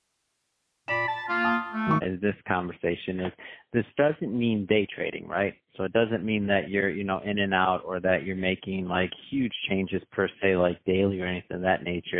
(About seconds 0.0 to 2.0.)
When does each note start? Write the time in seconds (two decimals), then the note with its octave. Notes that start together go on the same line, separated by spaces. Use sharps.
0.88 A#2 D5 B5 E7
1.07 A5
1.28 A#3 F4
1.45 A5 D#6
1.73 A3
1.87 G#1 D#3 C#6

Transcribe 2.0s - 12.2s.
in this conversation is this doesn't mean day trading, right? So it doesn't mean that you're you know in and out or that you're making like huge changes per se, like daily or anything of that nature.